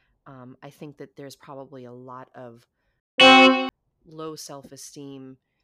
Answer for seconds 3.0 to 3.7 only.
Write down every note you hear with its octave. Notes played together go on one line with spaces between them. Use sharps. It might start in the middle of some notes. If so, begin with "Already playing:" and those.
C4 F#4